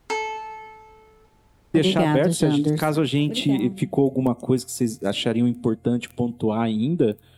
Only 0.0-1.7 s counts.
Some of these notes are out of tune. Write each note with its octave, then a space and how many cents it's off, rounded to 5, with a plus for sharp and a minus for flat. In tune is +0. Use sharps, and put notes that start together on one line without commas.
A4 -15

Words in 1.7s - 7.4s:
deixar Obrigada, aberto, se a gente- Janderson. caso a gente Obrigada. ficou alguma coisa que vocês achariam importante pontuar ainda,